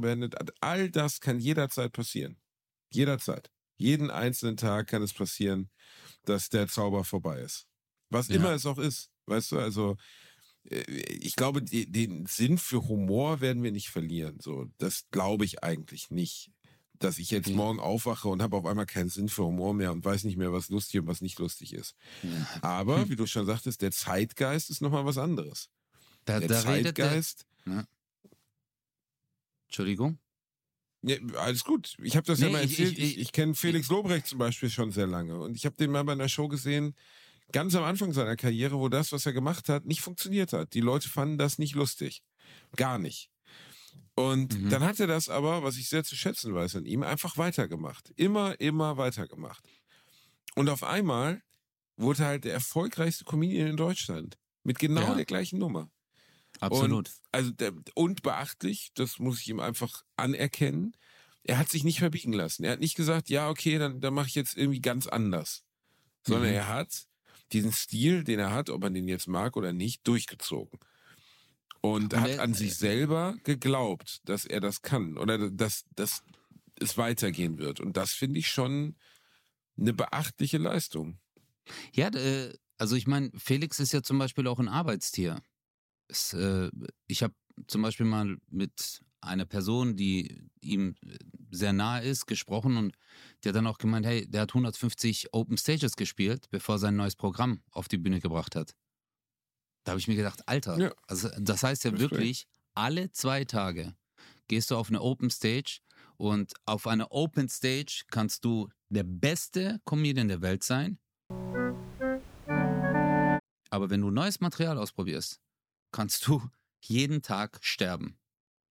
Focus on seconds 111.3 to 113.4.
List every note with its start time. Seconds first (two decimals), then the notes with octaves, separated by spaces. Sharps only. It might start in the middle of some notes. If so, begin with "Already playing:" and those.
Already playing: B2 F#3
111.55 B3 B4
112.01 C4 C5
112.47 F2 D3 F#3 B3 D4 D5
112.83 C#5
112.94 D4 D5